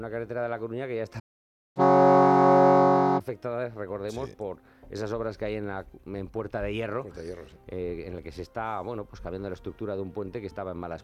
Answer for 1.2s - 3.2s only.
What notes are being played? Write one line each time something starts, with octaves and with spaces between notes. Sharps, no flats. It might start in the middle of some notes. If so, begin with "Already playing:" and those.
C#3 F#3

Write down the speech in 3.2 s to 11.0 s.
afectada, recordemos, por esas obras que hay en, la, en Puerta de Hierro, Puerta de Hierro, sí. eh, en la que se está bueno, pues cambiando la estructura de un puente que estaba en malas